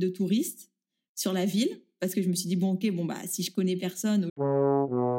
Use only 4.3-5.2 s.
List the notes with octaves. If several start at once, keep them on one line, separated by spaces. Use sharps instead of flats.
C#3
B2